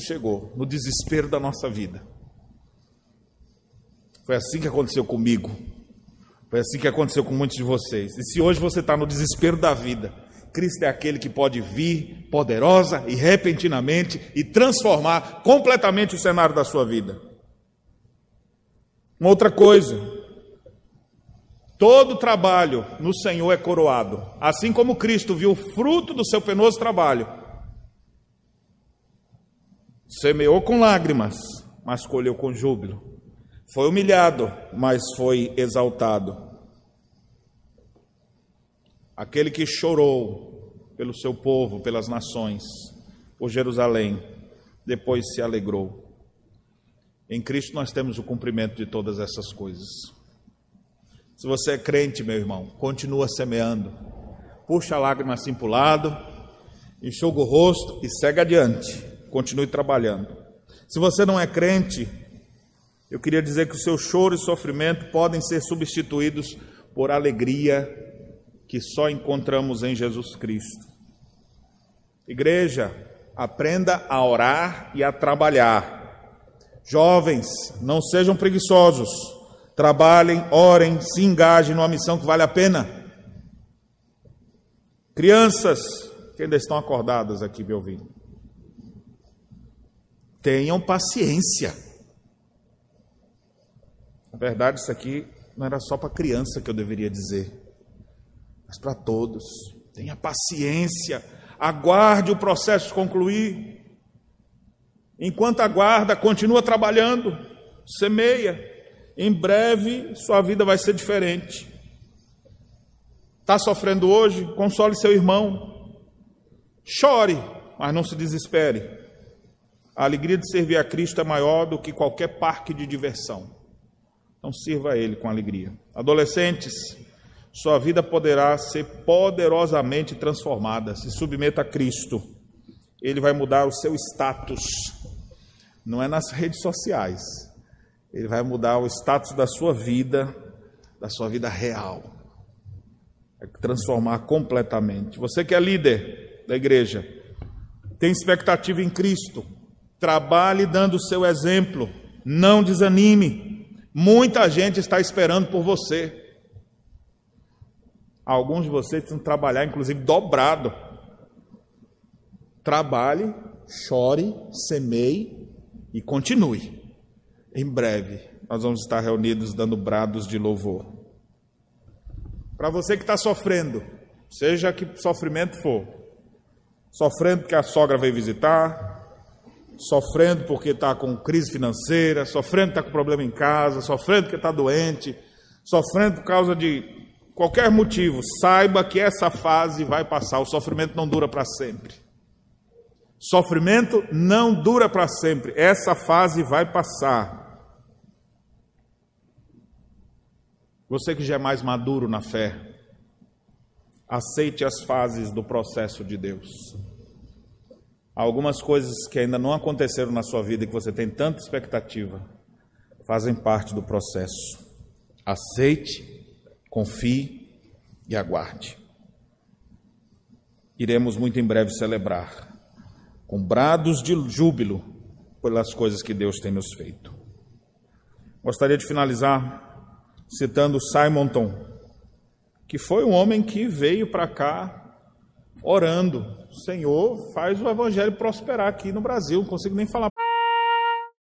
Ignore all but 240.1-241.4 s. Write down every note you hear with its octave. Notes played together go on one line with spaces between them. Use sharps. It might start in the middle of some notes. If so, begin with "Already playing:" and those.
A#4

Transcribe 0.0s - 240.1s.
chegou no desespero da nossa vida. Foi assim que aconteceu comigo. Foi assim que aconteceu com muitos de vocês. E se hoje você está no desespero da vida, Cristo é aquele que pode vir poderosa e repentinamente e transformar completamente o cenário da sua vida. Uma outra coisa, todo trabalho no Senhor é coroado, assim como Cristo viu o fruto do seu penoso trabalho. Semeou com lágrimas, mas colheu com júbilo. Foi humilhado, mas foi exaltado. Aquele que chorou pelo seu povo, pelas nações, por Jerusalém, depois se alegrou. Em Cristo nós temos o cumprimento de todas essas coisas. Se você é crente, meu irmão, continua semeando. Puxa a lágrima assim para o lado, enxuga o rosto e segue adiante. Continue trabalhando. Se você não é crente, eu queria dizer que o seu choro e sofrimento podem ser substituídos por alegria que só encontramos em Jesus Cristo. Igreja, aprenda a orar e a trabalhar. Jovens, não sejam preguiçosos. Trabalhem, orem, se engajem numa missão que vale a pena. Crianças que ainda estão acordadas aqui me ouvindo, tenham paciência. Na verdade, isso aqui não era só para criança que eu deveria dizer, mas para todos. Tenha paciência, aguarde o processo concluir. Enquanto aguarda, continua trabalhando, semeia. Em breve, sua vida vai ser diferente. Está sofrendo hoje? Console seu irmão. Chore, mas não se desespere. A alegria de servir a Cristo é maior do que qualquer parque de diversão. Então sirva a Ele com alegria. Adolescentes, sua vida poderá ser poderosamente transformada. Se submeta a Cristo. Ele vai mudar o seu status. Não é nas redes sociais. Ele vai mudar o status da sua vida, da sua vida real. Vai transformar completamente. Você que é líder da igreja, tem expectativa em Cristo. Trabalhe dando o seu exemplo. Não desanime. Muita gente está esperando por você. Alguns de vocês precisam trabalhar, inclusive, dobrado. Trabalhe, chore, semeie e continue. Em breve, nós vamos estar reunidos dando brados de louvor. Para você que está sofrendo, seja que sofrimento for, sofrendo porque a sogra veio visitar, sofrendo porque está com crise financeira, sofrendo porque está com problema em casa, sofrendo porque está doente, sofrendo por causa de qualquer motivo, saiba que essa fase vai passar. O sofrimento não dura para sempre. Sofrimento não dura para sempre. Essa fase vai passar. Você que já é mais maduro na fé, aceite as fases do processo de Deus algumas coisas que ainda não aconteceram na sua vida e que você tem tanta expectativa, fazem parte do processo. Aceite, confie e aguarde. Iremos muito em breve celebrar, com brados de júbilo, pelas coisas que Deus tem nos feito. Gostaria de finalizar citando Simonton, que foi um homem que veio para cá orando, Senhor, faz o evangelho prosperar aqui no Brasil. Não consigo nem falar